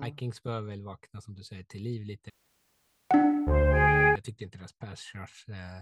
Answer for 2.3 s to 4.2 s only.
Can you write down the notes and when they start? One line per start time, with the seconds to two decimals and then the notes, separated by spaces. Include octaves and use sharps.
3.11 D4 F#5
3.47 D2 C5
3.70 G#4 G5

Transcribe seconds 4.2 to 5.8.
Jag tyckte inte deras pass rush,